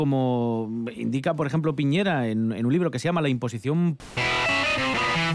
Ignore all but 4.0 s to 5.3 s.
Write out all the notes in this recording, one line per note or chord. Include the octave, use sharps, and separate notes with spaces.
B2 E4
C#4 E5
D4 D#5
C3
A#2 B3
E3